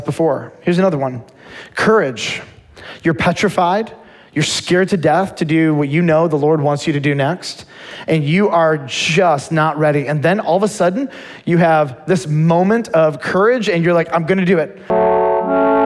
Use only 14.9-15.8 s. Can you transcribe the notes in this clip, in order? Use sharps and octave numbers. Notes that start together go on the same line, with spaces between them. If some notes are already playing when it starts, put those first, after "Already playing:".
Already playing: F#3 A3
A3 C#4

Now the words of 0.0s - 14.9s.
before. Here's another one courage. You're petrified. You're scared to death to do what you know the Lord wants you to do next, and you are just not ready. And then all of a sudden, you have this moment of courage, and you're like, I'm gonna do it.